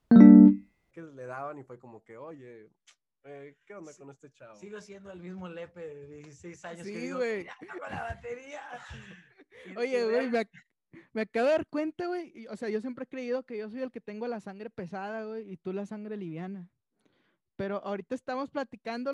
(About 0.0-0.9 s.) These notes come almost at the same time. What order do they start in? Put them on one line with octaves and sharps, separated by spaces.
A#3 G3 D4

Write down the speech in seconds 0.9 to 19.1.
que le daban y fue como que, oye, eh, ¿qué onda Sí, con este chavo? Sigo siendo el mismo Lepe de 16 años. Sí, que digo, güey. "Ya con la batería. Oye, güey, me, ac- me acabo de dar cuenta, güey. O sea, yo siempre he creído que yo soy el que tengo la sangre pesada, güey, y tú la sangre liviana. Pero ahorita estamos platicando